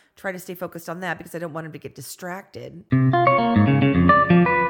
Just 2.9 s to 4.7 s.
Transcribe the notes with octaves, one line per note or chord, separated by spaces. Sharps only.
C3
F4
C#5
A#3
G#2
C#3
C#3
F2
D5
F3
B4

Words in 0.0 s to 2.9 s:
Try to stay focused on that because I don't want them to get distracted.